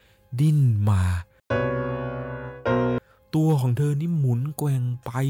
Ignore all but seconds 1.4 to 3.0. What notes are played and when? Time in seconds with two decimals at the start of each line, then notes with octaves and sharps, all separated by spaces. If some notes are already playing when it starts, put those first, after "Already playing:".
1.50 C2 B2 B4 C#5
2.65 B1 B2 A#4 C5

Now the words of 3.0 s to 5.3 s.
ตัวของเธอนี่หมุนแกว่งไป